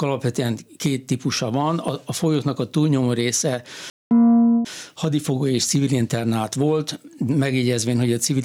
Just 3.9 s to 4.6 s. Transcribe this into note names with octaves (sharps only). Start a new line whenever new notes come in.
A#3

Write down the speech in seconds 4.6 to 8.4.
hadifogó és civil internát volt, megjegyezvén, hogy a civil